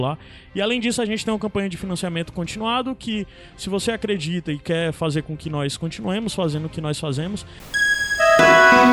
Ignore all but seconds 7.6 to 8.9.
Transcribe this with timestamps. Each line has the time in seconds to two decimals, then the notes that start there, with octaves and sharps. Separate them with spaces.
7.74 G#6
8.19 D#5 E5
8.39 F#4 B4 E5
8.72 B3